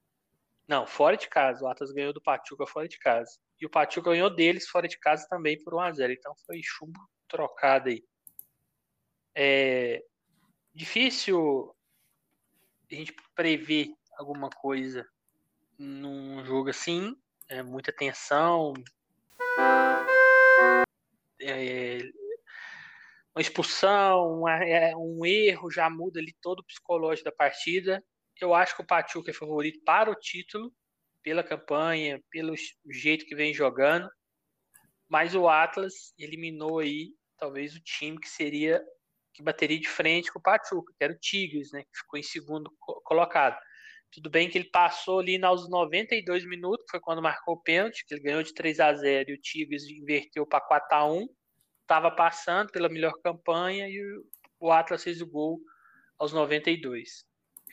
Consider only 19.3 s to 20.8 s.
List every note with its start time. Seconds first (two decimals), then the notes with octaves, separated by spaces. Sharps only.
19.40 B4
19.57 C4 E4 G4
20.07 C5
20.58 B3 F#4